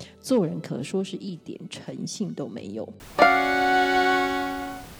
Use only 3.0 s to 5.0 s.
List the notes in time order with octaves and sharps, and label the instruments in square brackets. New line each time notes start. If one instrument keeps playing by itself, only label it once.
[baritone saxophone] C#4 [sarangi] F#4 [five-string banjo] D5 F5 [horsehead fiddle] F#5